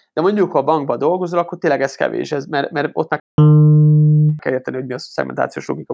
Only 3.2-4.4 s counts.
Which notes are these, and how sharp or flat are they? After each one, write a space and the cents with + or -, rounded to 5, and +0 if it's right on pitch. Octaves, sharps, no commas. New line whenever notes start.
D#3 -45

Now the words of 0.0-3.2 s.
De mondjuk, ha a bankban dolgozol, akkor tényleg ez kevés, ez, mert, mert ott meg